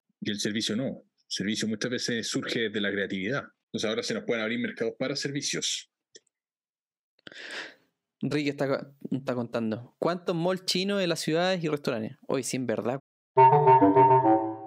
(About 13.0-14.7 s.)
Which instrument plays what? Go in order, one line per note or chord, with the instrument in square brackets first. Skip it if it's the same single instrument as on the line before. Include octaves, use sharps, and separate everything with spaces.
[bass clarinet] C3
D3
C3
G2
C3
C3
A2